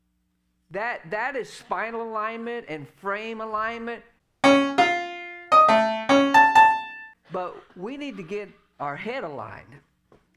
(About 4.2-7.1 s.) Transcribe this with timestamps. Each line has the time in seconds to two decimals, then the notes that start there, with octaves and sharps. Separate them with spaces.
4.44 C#4
4.78 F4
5.52 D#5
5.68 A3
6.09 C#4
6.34 A5
6.55 A5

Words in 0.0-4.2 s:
that, that is spinal alignment and frame alignment,